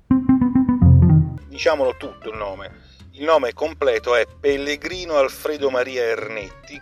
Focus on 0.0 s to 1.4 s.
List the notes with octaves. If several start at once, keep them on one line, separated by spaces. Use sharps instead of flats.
C4
C4
B3
C4
B3
F2 C3 F3
F3
D#3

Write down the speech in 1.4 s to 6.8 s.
diciamolo tutto il nome. Il nome completo è Pellegrino Alfredo Maria Ernetti,